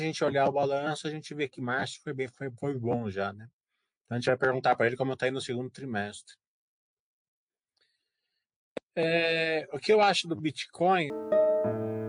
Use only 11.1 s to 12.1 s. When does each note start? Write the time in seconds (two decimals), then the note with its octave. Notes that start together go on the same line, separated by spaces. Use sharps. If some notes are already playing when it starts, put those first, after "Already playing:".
Already playing: A3 D#4 A4
11.32 A4 D#5
11.64 A2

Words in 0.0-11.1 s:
gente olhar o balanço, a gente vê que março foi, bem, foi, foi bom já, né? Então a gente vai perguntar para ele como está aí no segundo trimestre. É, o que eu acho do Bitcoin